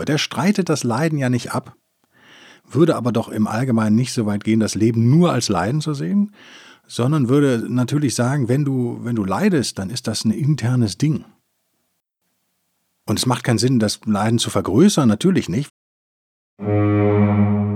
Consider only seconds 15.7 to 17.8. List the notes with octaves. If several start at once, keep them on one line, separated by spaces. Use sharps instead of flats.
G#2